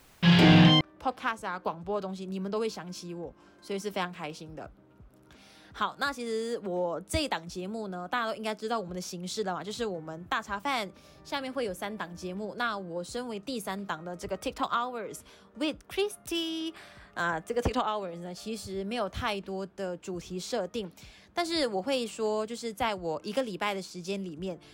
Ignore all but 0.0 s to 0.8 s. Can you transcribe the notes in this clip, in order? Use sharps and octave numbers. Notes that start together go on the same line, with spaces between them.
F3 G#4
D#3 B3 C5
C6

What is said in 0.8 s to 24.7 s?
podcast 啊广播的东西，你们都会想起我，所以是非常开心的。好，那其实我这一档节目呢，大家都应该知道我们的形式了嘛，就是我们大茶饭下面会有三档节目。那我身为第三档的这个 TikTok Hours with Christy 啊，这个 TikTok Hours 呢，其实没有太多的主题设定。但是我会说，就是在我一个礼拜的时间里面，